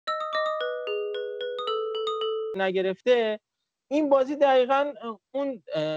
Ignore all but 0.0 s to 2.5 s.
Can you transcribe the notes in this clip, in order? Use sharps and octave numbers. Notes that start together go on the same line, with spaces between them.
D#5 E6
D#6
D#5 D6
D#6
B4
G#4
B4
B4
D#6
A4 E6
A4
D#6
A4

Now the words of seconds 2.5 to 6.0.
نگرفته. این بازی دقیقا اون